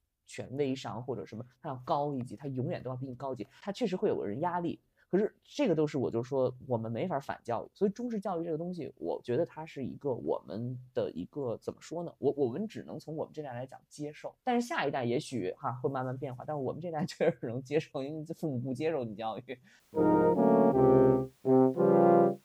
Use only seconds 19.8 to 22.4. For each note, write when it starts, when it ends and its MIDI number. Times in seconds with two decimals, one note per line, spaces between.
19.96 20.30 36
19.96 20.30 44
19.96 20.30 53
19.96 20.30 63
19.96 20.30 70
20.35 20.72 50
20.35 20.72 54
20.35 20.72 57
20.35 20.72 58
20.35 20.72 61
20.73 21.20 37
20.73 21.20 48
20.73 21.20 67
21.45 21.67 48
21.77 22.28 49
21.77 22.28 53
21.77 22.28 55
21.77 22.28 65
21.77 22.28 67
21.77 22.28 71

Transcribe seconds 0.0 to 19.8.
权威上或者什么，他要高一级，他永远都要比你高级，他确实会有个人压力。可是这个都是我就说我们没法反教育，所以中式教育这个东西，我觉得它是一个我们的一个怎么说呢？我我们只能从我们这代来讲接受，但是下一代也许哈会慢慢变化，但是我们这代 确实能接受，因为父母不接受你教育。